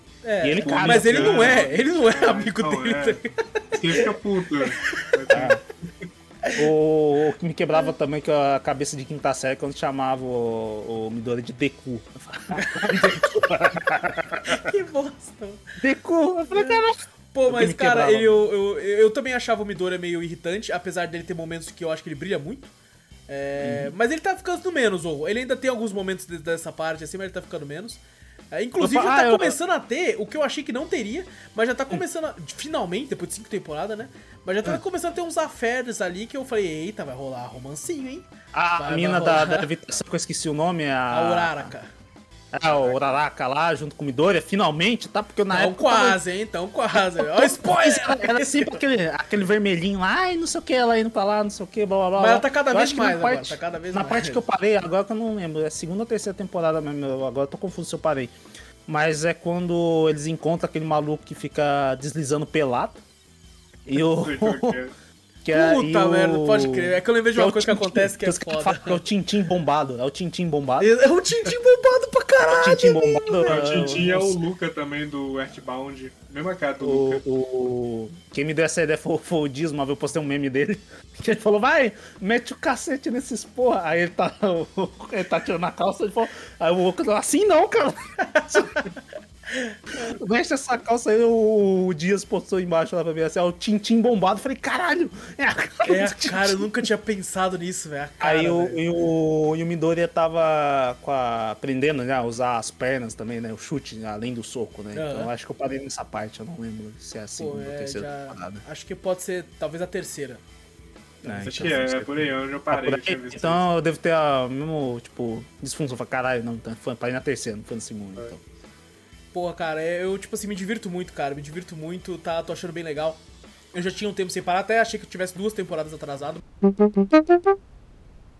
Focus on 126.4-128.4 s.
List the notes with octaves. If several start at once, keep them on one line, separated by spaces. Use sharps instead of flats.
G3
G#3
G3
D#4
F4
G4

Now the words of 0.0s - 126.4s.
É, ele, cara, mas ele não é, ele não é, é amigo não, dele. É. Ele fica puto. O, o, que me quebrava também que a cabeça de quinta série quando chamava o, o Midori de Deku. que bosta. Deku. Eu falei, cara. Pô, mas cara, ele, eu, eu, eu, também achava o Midori meio irritante, apesar dele ter momentos que eu acho que ele brilha muito. É. Mas ele tá ficando menos, ou ele ainda tem alguns momentos dessa parte assim, mas ele tá ficando menos. É, inclusive, já tá ah, começando a ter o que eu achei que não teria, mas já tá começando a, finalmente, depois de cinco temporadas, né? Mas já tá hum. começando a ter uns affairs ali que eu falei, eita, vai rolar romancinho, hein? A vai, mina vai da, da que eu esqueci o nome, é a. A Uraraka. É, o Uraraka lá, junto com o Midoriya, finalmente, tá? Porque na tão época. quase, tava... hein? Tão quase. Ó, spoiler! Era sempre aquele, aquele vermelhinho lá, ai, não sei o que, ela indo pra lá, não sei o que, blá blá blá. Mas ela tá cada vez mais agora, parte, tá cada vez na mais. parte que eu parei, agora que eu não lembro, é segunda ou terceira temporada mesmo, agora eu tô confuso se eu parei. Mas é quando eles encontram aquele maluco que fica deslizando pelado. E o. Que é, Puta o- merda, pode crer. É que eu lembrei de é uma o coisa que Tintim, acontece que é foda. É o Tintim bombado. É o Tintim bombado. É o Tintin bombado pra caralho. Tintim bombado. É, é, o Tintin é o Luca também do Earthbound. Mesma cara do O, Luca. o- quem me deu essa ideia foi, foi o vez eu postei um meme dele. Que ele falou, vai, mete o cacete nesses porra. Aí ele tá, ele tá tirando a calça e falou, aí o outro falou, assim não, cara. Mexe essa calça aí, o, Dias postou embaixo lá pra mim, assim, ó, o Tintim bombado. Eu falei, caralho, é a cara É, do Tintim. cara, eu nunca tinha pensado nisso, velho. a cara, Aí o, e o, e o Midoriya tava com a, aprendendo né, a usar as pernas também, né? O chute, né, além do soco, né? Então Aham. eu acho que eu parei nessa parte, eu não lembro se é a Pô, segunda ou é, terceira já- temporada. Acho que pode ser, talvez, a terceira. né, Acho então, que é, é por aí, eu já Ah, parei. aí. visto Então eu devo ter a mesmo, tipo, disfunção. Falei, caralho, não, então, foi, parei na terceira, não foi na segunda, então. Porra, cara, é- eu, tipo assim, me divirto muito, cara. Me divirto muito, tá? Tô achando bem legal. Eu já tinha um tempo sem parar, até achei que eu tivesse duas temporadas atrasado,